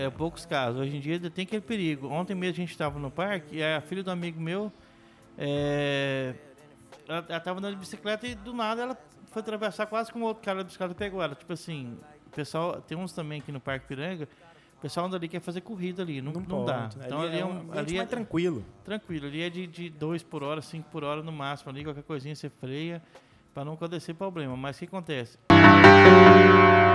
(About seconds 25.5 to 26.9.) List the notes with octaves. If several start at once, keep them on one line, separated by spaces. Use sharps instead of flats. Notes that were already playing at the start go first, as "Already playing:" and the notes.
Already playing: G2 E3 E4
G2
G2 G4
F#3
G2